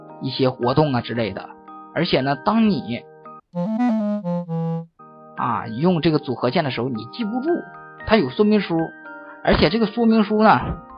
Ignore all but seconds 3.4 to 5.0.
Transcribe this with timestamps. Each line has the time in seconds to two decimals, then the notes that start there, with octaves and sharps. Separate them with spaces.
3.55 F3
3.66 A3
3.78 B3
3.90 A3
4.00 G#3
4.23 F3
4.46 E3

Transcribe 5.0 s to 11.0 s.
啊用这个组合键的时候，你记不住，它有说明书，而且这个说明书呢